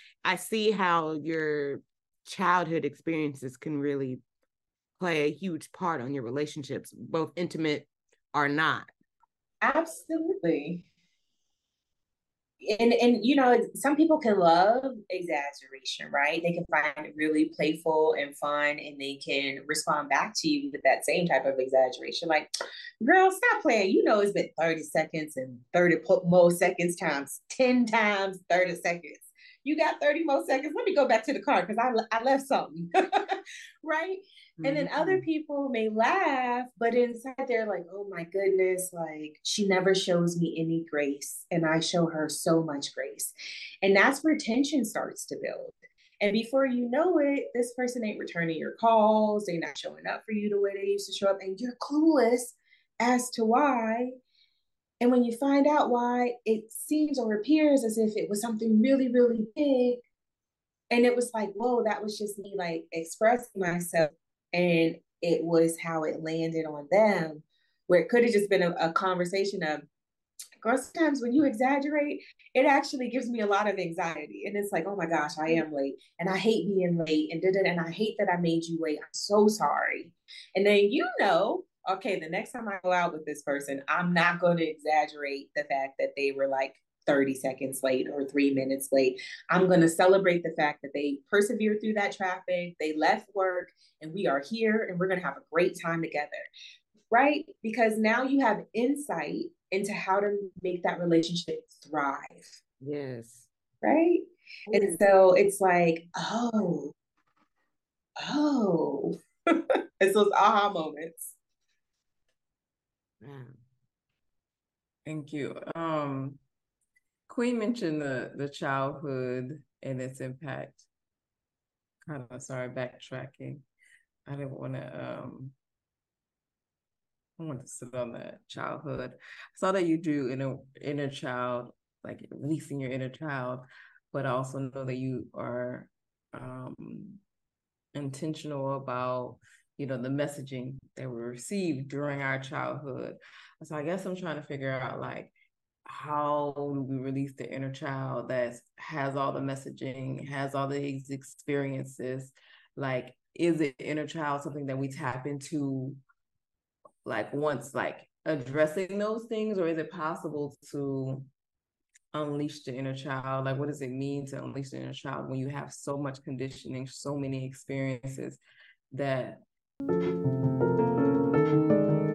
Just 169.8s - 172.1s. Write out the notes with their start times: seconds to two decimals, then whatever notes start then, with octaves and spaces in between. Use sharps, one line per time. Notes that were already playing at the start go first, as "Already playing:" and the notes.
Already playing: C#4
169.89 F3 A4
170.06 F3
170.24 C3
170.43 C3
170.61 F3 A#4
170.79 A#3
170.98 C#4 A4
171.15 A#3
171.34 D#3 A4
171.52 D#3
171.70 G#3 D5
171.88 D#3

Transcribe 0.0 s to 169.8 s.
I see how your childhood experiences can really play a huge part on your relationships, both intimate or not. Absolutely. And and you know, some people can love exaggeration, right? They can find it really playful and fun, and they can respond back to you with that same type of exaggeration. Like, girl, stop playing. You know, it's been 30 seconds and 30 more seconds times 10 times 30 seconds you got 30 more seconds. Let me go back to the car because I, I left something. right. Mm-hmm. And then other mm-hmm. people may laugh, but inside they're like, oh my goodness, like she never shows me any grace. And I show her so much grace. And that's where tension starts to build. And before you know it, this person ain't returning your calls. They're not showing up for you the way they used to show up. And you're clueless as to why. And when you find out why, it seems or appears as if it was something really, really big. And it was like, whoa, that was just me like expressing myself. And it was how it landed on them where it could have just been a, a conversation of girl, sometimes when you exaggerate, it actually gives me a lot of anxiety. And it's like, oh my gosh, I am late. And I hate being late. And did it. And I hate that I made you wait. I'm so sorry. And then you know, okay, the next time I go out with this person, I'm not going to exaggerate the fact that they were like 30 seconds late or three minutes late. I'm going to celebrate the fact that they persevered through that traffic, they left work, and we are here and we're going to have a great time together. Right? Because now you have insight into how to make that relationship thrive. Yes. Right. And so it's like, oh, oh, it's those aha moments. Yeah. Thank you. Um, Queen mentioned the the childhood and its impact. Kind of sorry, backtracking. I didn't want to um I want to sit on that childhood. I saw that you do in inner inner child, like releasing your inner child, but I also know that you are um, intentional about you know the messaging that we received during our childhood. So I guess I'm trying to figure out like how do we release the inner child that has all the messaging, has all these experiences. Like, is it inner child something that we tap into like once like addressing those things or is it possible to unleash the inner child like what does it mean to unleash the inner child when you have so much conditioning so many experiences that